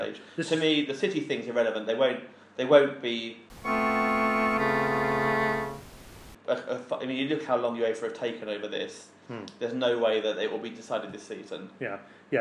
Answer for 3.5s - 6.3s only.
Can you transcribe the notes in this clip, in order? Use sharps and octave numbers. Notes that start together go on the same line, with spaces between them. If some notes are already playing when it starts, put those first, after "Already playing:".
A3 B3 C4 F4 C#6
C#3 A3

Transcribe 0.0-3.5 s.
stage. This to me, the City thing's irrelevant. They won't they won't be.